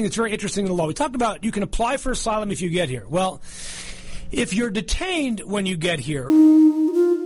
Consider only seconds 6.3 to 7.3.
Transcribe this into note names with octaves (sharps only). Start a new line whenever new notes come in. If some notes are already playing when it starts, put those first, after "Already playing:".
Already playing: D#4
F#4
F4